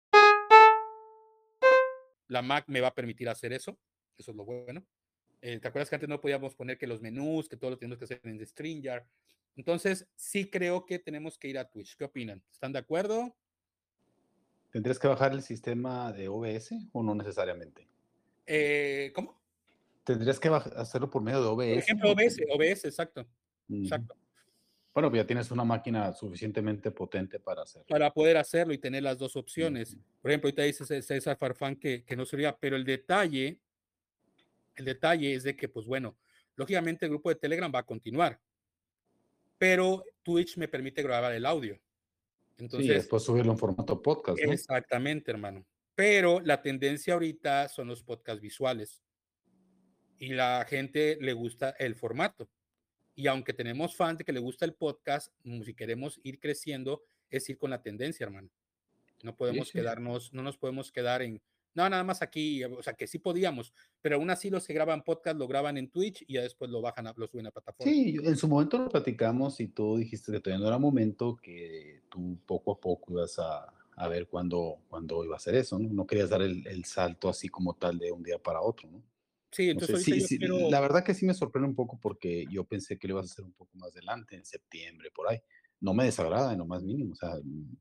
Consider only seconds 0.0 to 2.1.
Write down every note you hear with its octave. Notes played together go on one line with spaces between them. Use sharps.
G#4
A4
C5